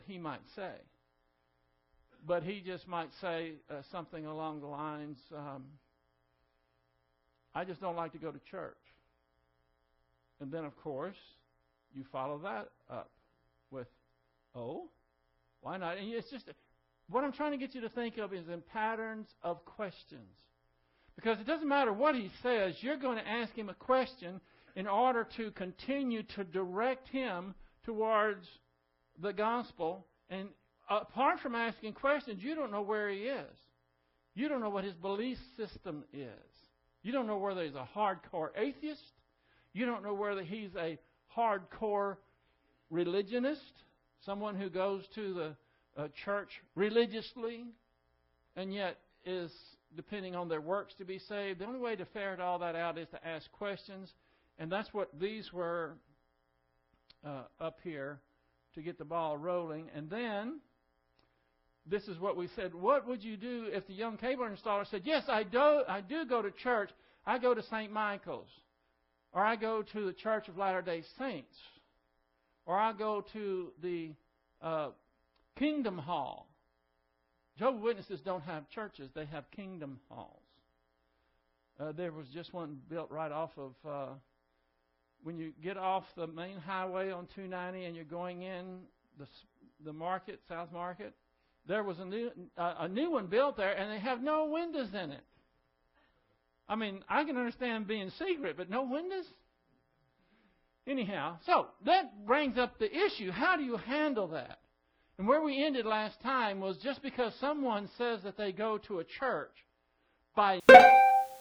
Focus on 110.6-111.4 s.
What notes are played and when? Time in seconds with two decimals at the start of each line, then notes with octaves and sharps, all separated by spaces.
110.69 C5
110.74 F#5
110.80 G5